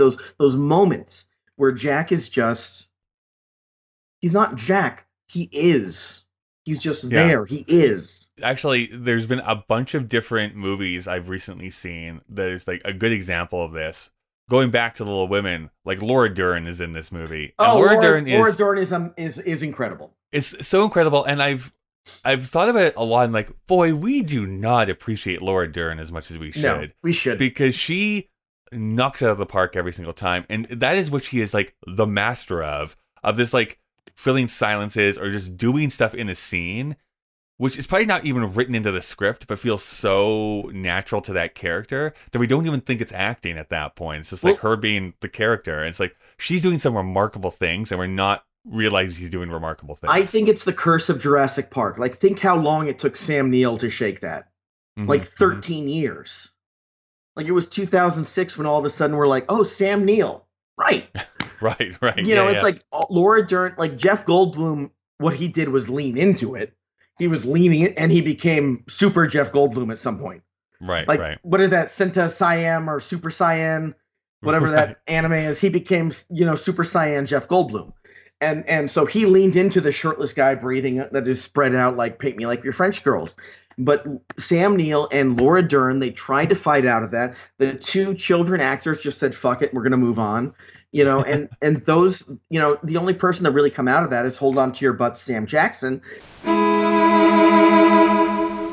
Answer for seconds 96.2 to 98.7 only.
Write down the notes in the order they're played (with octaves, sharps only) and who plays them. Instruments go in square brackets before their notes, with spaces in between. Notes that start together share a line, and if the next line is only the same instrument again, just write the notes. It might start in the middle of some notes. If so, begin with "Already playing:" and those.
[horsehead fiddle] G#3 E4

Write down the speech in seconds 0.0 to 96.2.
those those moments where Jack is just he's not Jack. He is. He's just Yeah. there. He is. actually there's been a bunch of different movies I've recently seen that is like a good example of this. Going back to Little Women, like Laura Dern is in this movie. And Oh, Laura, Laura, Dern Laura is Dern is, um, is is incredible. It's so incredible, and I've I've thought about it a lot. And like, boy, we do not appreciate Laura Dern as much as we should No, we should. because she knocks it out of the park every single time, and that is what she is like the master of of this like filling silences or just doing stuff in a scene which is probably not even written into the script, but feels so natural to that character that we don't even think it's acting at that point. It's just like Well- her being the character. And it's like she's doing some remarkable things, and we're not realizing she's doing remarkable things. I think it's the curse of Jurassic Park. Like, think how long it took Sam Neill to shake that. Mhm, Like mhm. 13 years. Like it was 2006 when all of a sudden we're like, oh, Sam Neill. Right. right, right. You know, it's yeah. like uh, Laura Dern, like Jeff Goldblum, what he did was lean into it. He was leaning it and he became super Jeff Goldblum at some point. right, Like, right. what is that, Senta Siam or Super Cyan? whatever Right. that anime is, he became you know Super Saiyan Jeff Goldblum, and and so he leaned into the shirtless guy breathing that is spread out like paint me like your French girls. But Sam Neill and Laura Dern, they tried to fight out of that. The two children actors just said, "Fuck it, we're gonna move on," you know. And and those, you know, the only person that really come out of that is hold on to your butts, Sam Jackson.